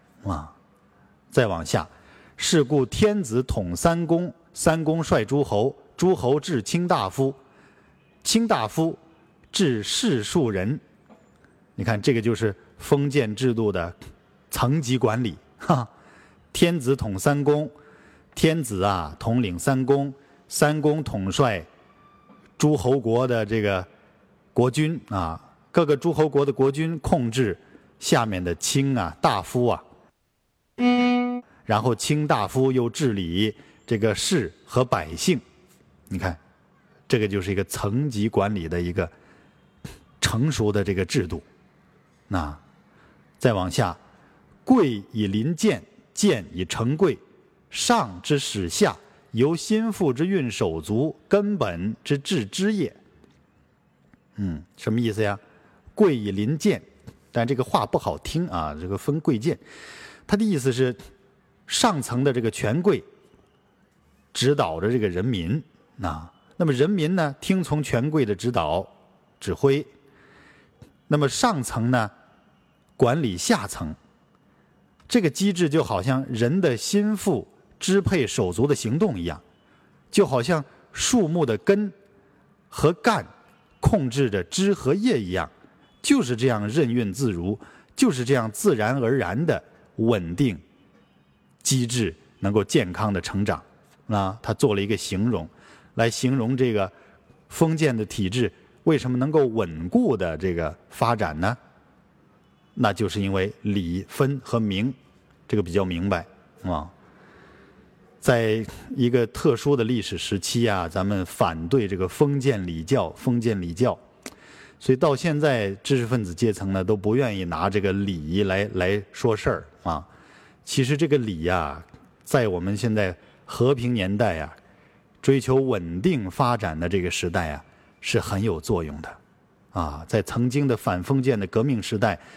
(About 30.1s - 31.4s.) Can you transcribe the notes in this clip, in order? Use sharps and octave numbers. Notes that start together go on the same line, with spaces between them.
B3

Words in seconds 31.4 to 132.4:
然后卿大夫又治理这个士和百姓，你看，这个就是一个层级管理的一个成熟的这个制度。那再往下，贵以临贱，贱以成贵，上之始下，由心腹之运手足，根本之治之也。嗯，什么意思呀？贵以临贱，但这个话不好听啊，这个分贵贱，他的意思是。上层的这个权贵指导着这个人民，那那么人民呢听从权贵的指导指挥，那么上层呢管理下层，这个机制就好像人的心腹支配手足的行动一样，就好像树木的根和干控制着枝和叶一样，就是这样任运自如，就是这样自然而然的稳定。机制能够健康的成长，啊，他做了一个形容，来形容这个封建的体制为什么能够稳固的这个发展呢？那就是因为礼分和名，这个比较明白啊。在一个特殊的历史时期啊，咱们反对这个封建礼教，封建礼教所以到现在，知识分子阶层呢都不愿意拿这个礼来来说事儿啊。其实这个礼呀，在我们现在和平年代呀，追求稳定发展的这个时代啊，是很有作用的。啊，在曾经的反封建的革命时代，